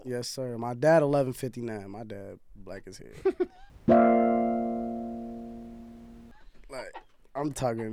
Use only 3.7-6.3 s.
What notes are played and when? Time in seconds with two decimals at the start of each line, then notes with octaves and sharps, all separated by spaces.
3.88 A#3 F4 C5 D5 E5 F5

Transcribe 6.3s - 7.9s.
like, I'm talking